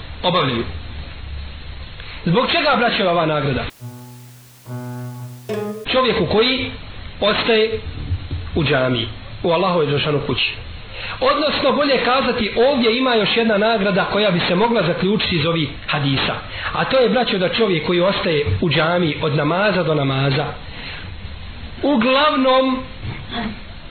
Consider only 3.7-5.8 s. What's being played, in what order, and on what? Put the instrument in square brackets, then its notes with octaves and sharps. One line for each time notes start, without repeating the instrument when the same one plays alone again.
[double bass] B2
B2
[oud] A3
G#3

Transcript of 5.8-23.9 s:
Čovjeku koji ostaje u džamiji, u Allahove džašanu kući. Odnosno, bolje kazati, ovdje ima još jedna nagrada koja bi se mogla zaključiti iz ovih hadisa. A to je, braćo, da čovjek koji ostaje u džami od namaza do namaza, uglavnom,